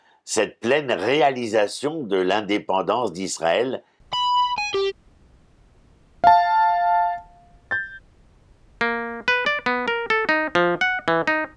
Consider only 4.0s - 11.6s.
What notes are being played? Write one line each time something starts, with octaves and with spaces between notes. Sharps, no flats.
B5
G#5
G4
F5 A5
G6 A6
A#3
B4
D5
B3
A#4
A4
D#4
F3
F#5
E3
D#4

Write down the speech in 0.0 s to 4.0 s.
cette pleine réalisation de l'indépendance d'Israël